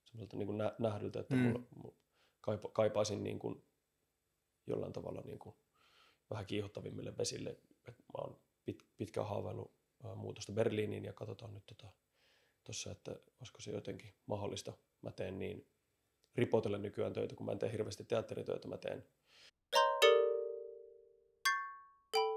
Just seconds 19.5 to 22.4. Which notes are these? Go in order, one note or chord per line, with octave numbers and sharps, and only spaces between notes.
B4 C#5 D#5 A#5 C6 G6
G4 A4 A#4 D5 D#6 C#7
C#6 G6 A6 C7
A4 G5 B5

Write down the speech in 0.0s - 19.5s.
niin kuin nä, nähdyltä, että mm. Mulla, mulla kaipa, kaipaisin niin kuin, jollain tavalla niin kuin, vähän kiihottavimmille vesille. Et mä oon pit, pitkään haaveillut muutosta Berliiniin ja katsotaan nyt tuossa, tota, että olisiko se jotenkin mahdollista. Mä teen niin ripotellen nykyään töitä, kun mä en tee hirveästi teatteritöitä, mä teen